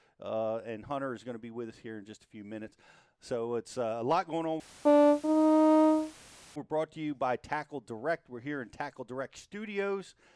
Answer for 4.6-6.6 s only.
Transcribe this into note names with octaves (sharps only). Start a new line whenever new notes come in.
D4
D#4